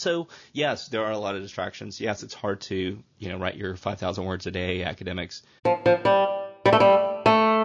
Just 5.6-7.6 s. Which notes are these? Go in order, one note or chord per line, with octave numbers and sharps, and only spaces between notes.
F3
F3
G3
G3
A3
G3
A3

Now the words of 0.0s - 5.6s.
So, yes, there are a lot of distractions. Yes, it's hard to, you know, write your 5,000 words a day academics.